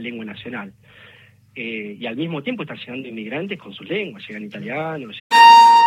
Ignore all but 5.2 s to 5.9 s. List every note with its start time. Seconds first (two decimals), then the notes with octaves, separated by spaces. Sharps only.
5.31 A#5